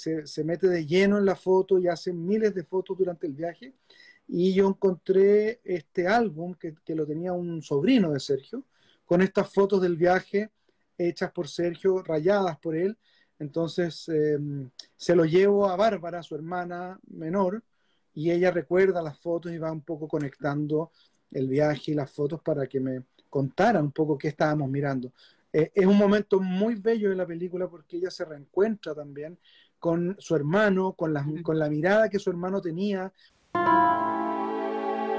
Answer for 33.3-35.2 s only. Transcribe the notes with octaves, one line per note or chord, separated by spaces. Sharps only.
F4
A3 C#4 E4 G4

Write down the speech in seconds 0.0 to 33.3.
mete de lleno en la foto y hace miles de fotos durante el viaje, y yo encontré este álbum que, que lo tenía un sobrino de Sergio, con estas fotos del viaje hechas por Sergio, rayadas por él. Entonces em, se lo llevo a Bárbara, su hermana menor, y ella recuerda las fotos y va un poco conectando el viaje y las fotos para que me contara un poco qué estábamos mirando. Eh, es un momento muy bello de la película porque ella se reencuentra también con su hermano, con la, con la mirada que su hermano tenía